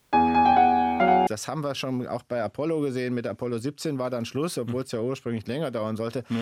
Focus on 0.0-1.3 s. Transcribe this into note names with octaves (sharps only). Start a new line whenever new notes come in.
E2 G#5
G#5
G5
E2 F#5
F#3 F5
F#5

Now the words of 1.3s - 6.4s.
Das haben wir schon auch bei Apollo gesehen. Mit Apollo 17 war dann Schluss, obwohl es ja ursprünglich länger dauern sollte.